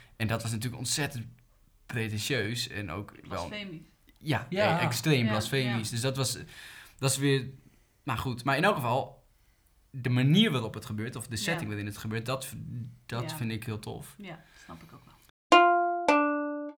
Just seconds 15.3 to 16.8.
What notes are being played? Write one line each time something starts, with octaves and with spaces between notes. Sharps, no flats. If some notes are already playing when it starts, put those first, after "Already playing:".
F4
D4